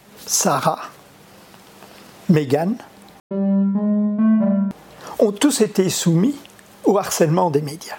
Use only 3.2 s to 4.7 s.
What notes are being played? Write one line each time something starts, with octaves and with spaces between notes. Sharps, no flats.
G3
G#3
A3
G3